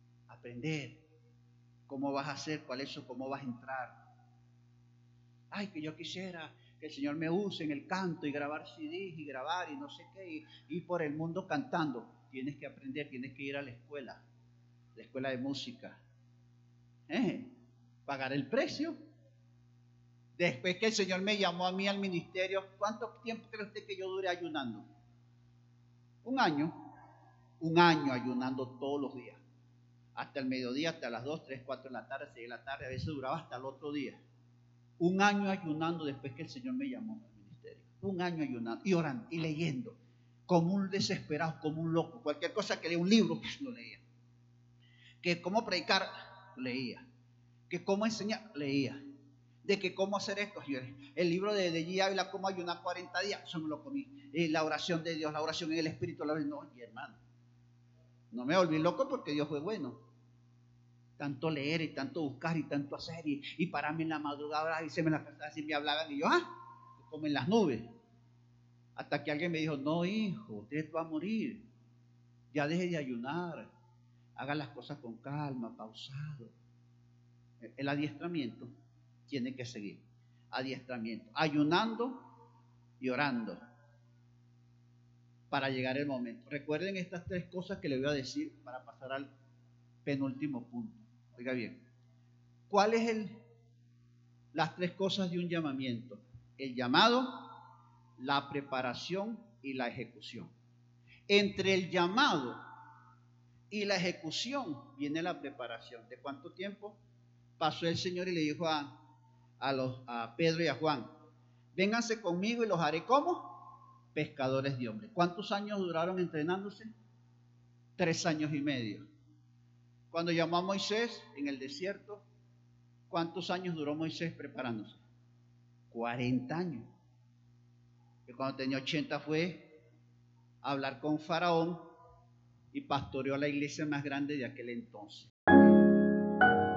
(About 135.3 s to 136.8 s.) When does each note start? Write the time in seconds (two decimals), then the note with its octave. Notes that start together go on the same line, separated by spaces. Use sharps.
135.48 F3 G#3 C#4 G#5 G#6
136.41 F#5 F#6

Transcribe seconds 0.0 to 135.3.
Aprender cómo vas a hacer, cuál es eso, cómo vas a entrar. Ay, que yo quisiera que el Señor me use en el canto y grabar CDs y grabar y no sé qué, y ir por el mundo cantando. Tienes que aprender, tienes que ir a la escuela, la escuela de música. ¿Eh? Pagar el precio Después que el Señor me llamó a mí al ministerio, ¿cuánto tiempo cree usted que yo dure ayunando? Un año. Un año ayunando todos los días. Hasta el mediodía, hasta las 2, 3, 4 de la tarde, 6 de la tarde, a veces duraba hasta el otro día. Un año ayunando después que el Señor me llamó al ministerio. Un año ayunando y orando y leyendo. Como un desesperado, como un loco. Cualquier cosa que lea un libro, pues lo leía. Que cómo predicar, leía. Que cómo enseñar, leía de que cómo hacer esto. El libro de, de G. Ávila, cómo ayunar 40 días, eso me lo comí. Eh, la oración de Dios, la oración en el Espíritu, la no, mi hermano. No me volví loco porque Dios fue bueno. tanto leer y tanto buscar y tanto hacer y, y pararme en la madrugada y se me la así me hablaban y yo, ah, como en las nubes. Hasta que alguien me dijo, no hijo, usted va a morir. Ya deje de ayunar. Haga las cosas con calma, pausado. El adiestramiento tiene que seguir. Adiestramiento. Ayunando y orando para llegar el momento. Recuerden estas tres cosas que le voy a decir para pasar al penúltimo punto. Oiga bien, ¿cuáles el, las tres cosas de un llamamiento? El llamado, la preparación y la ejecución. Entre el llamado y la ejecución viene la preparación. ¿De cuánto tiempo? Pasó el Señor y le dijo a, a, los, a Pedro y a Juan, vénganse conmigo y los haré como pescadores de hombres. ¿Cuántos años duraron entrenándose? Tres años y medio. Cuando llamó a Moisés en el desierto, ¿cuántos años duró Moisés preparándose? 40 años. Y cuando tenía 80 fue a hablar con Faraón y pastoreó la iglesia más grande de aquel entonces.